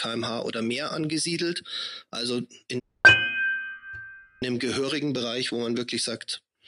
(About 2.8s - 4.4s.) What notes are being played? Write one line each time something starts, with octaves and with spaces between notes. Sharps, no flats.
G6 D#7 F#7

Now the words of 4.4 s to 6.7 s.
dem gehörigen Bereich, wo man wirklich sagt,